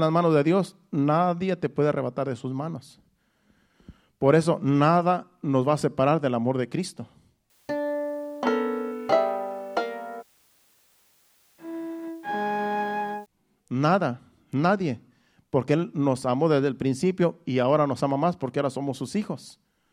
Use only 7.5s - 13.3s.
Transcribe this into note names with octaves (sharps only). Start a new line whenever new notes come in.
D4
B3 C#4 A4 A#4
G3 G#4 E5
A#3 A#4 F5
E4
G#3 G#5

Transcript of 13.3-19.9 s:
Nada, nadie. Porque Él nos amó desde el principio y ahora nos ama más porque ahora somos sus hijos.